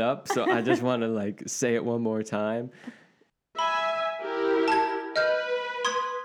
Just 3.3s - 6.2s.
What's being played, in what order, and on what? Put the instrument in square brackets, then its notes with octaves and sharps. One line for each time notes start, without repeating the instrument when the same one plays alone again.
[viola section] E5 G#5 [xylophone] B5
[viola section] E4 G4 A#4
[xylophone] A5 G#6
[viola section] B4 [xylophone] D#5 F6 G6
[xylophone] C6 D#6 G#6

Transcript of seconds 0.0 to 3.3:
up. So I just want to like say it one more time.